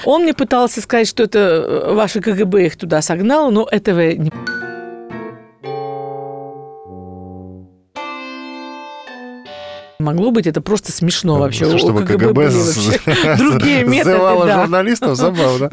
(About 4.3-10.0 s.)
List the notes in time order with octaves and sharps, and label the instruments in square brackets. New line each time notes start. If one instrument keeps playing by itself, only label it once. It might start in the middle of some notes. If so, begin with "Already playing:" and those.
[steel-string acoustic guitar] F#2 B2 F3 [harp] A#3
[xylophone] F#6
[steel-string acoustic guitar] F3 F#4 [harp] F4
[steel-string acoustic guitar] B2 [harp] A3 E4 A#4
[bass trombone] C#3 [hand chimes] G4 A4 G5
[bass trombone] F#2
[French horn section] C4 E4 [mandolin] D4 [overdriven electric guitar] C5
[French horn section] B3 [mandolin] A5
[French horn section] G3 D5 [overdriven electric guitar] G#4 F#5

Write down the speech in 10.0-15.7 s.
могло быть, это просто смешно ну, вообще. Чтобы КГБ, КГБ другие методы. да. журналистов, забавно.